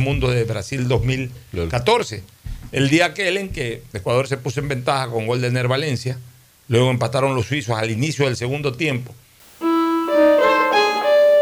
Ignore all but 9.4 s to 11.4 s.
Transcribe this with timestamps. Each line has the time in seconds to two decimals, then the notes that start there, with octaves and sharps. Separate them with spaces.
9.62 E4
10.10 D#4 D5
10.40 A4 C5
10.73 G#4 G#5
11.03 D5